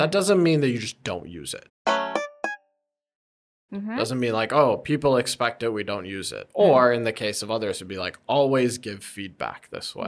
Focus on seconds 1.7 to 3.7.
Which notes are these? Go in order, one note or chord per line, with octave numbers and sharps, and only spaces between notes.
F#3 A3 C#4 B4
D5
G#5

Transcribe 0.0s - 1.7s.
that doesn't mean that you just don't use it.